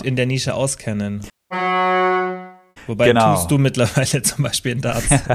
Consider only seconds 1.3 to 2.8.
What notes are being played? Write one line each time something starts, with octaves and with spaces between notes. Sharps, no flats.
F#3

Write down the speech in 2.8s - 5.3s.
Wobei genau. tust du mittlerweile zum Beispiel in Darts.